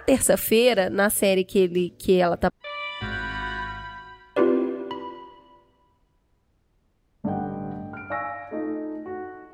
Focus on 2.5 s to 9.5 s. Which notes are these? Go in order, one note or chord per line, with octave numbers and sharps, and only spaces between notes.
D5 B5
G#1 G#2 F4 F#4 G6
C4 E4 F4 G4 B4 D5
B5
A1 G2 D3 D#5 F#5 G5
F6 D7
D5 F5 G#5 C#6 E6 A#6
A3 D#4 F4
F#4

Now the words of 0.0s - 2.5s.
terça-feira, na série que, ele, que ela tá